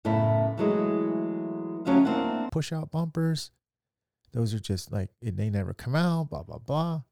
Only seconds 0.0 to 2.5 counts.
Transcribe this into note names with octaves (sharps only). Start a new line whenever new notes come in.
F#2 A2 C#3 B3 E5
E3 F#3 G#3 A3
D2 F#3 C#4 F4 E5 F5
A#3 C4 D4 E4 F#5